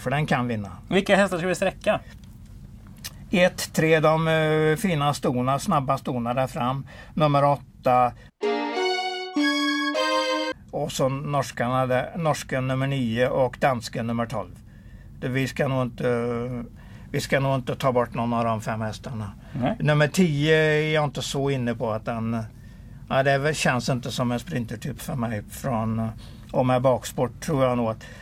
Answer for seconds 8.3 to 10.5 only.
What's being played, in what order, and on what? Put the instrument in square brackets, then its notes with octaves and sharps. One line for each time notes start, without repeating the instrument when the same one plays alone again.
[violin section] A#3 D4 [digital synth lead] G#4
[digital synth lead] F#4 [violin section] F#5
[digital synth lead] D4 [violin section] C#6 G#6
[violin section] D#4 C5 G6 [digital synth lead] D#5